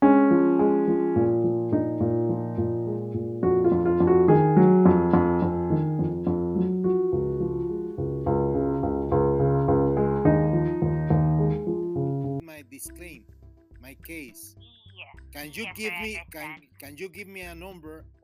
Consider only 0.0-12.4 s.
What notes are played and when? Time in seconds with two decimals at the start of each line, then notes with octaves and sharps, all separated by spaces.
0.02 G#3 C#4
0.31 F3
0.59 G#3
0.88 F3
1.16 A#2
1.44 F3
1.72 A#2 D#4
2.00 A#2
2.29 F3
2.58 A#2
2.86 G#3
3.14 A#2
3.43 F2 F#4
3.64 F4
3.72 F2
3.85 F4
4.00 F2
4.07 F#4
4.28 D#3 G#4
4.57 F#3
4.86 F2
5.14 F2
5.42 F2
5.70 D#3
5.99 F2
6.27 F2
6.55 F#3
6.84 F3 F#4
7.12 C#2
7.40 F3
7.69 G#3
7.98 C#2
8.26 C#2
8.55 C#3
8.83 C#2
9.12 C#2
9.40 C#3
9.68 C#2
9.97 G#3
10.25 D#2 D#4
10.53 F3
10.82 D#2
11.10 D#2
11.39 G#3
11.67 F3
11.96 C#3
12.24 C#3